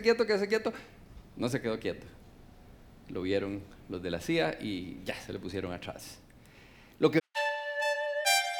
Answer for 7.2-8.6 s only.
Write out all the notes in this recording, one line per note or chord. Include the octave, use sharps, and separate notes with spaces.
D5 A5
A5
F5 G5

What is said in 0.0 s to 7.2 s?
quieto, quédese quieto. No se quedó quieto. Lo vieron los de la CIA y ya se le pusieron atrás. Lo que